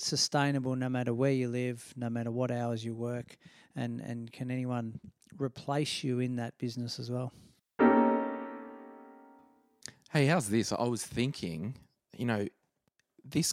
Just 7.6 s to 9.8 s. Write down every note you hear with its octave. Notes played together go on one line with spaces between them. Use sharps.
A#3 B3 C#4 D#4 G4 A4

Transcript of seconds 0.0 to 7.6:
sustainable no matter where you live, no matter what hours you work, and and can anyone replace you in that business as well?